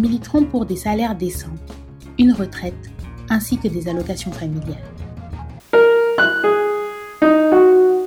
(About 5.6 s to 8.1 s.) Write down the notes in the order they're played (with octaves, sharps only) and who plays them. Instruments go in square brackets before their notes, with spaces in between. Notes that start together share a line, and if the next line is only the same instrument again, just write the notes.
[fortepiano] A#4
F#6
G#4
D#4
F#4